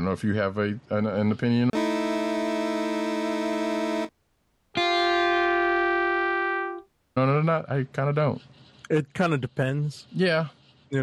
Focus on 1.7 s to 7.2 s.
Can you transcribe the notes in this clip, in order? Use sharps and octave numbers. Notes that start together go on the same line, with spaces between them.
A3 D#4 E4
F4 G4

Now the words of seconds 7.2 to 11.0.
on it or not. I kind of don't. It kind of depends. Yeah. You